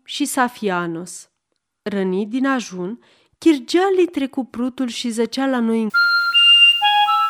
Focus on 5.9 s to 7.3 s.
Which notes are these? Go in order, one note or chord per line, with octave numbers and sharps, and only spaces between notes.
F6
F7
G#5
E6